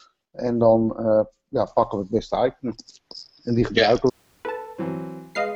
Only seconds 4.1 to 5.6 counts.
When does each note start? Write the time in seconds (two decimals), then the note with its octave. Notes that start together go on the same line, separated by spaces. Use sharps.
4.45 A4 B4 A5
4.78 E3 F#3 C4
5.35 G#3 B4 D#5 F5 C7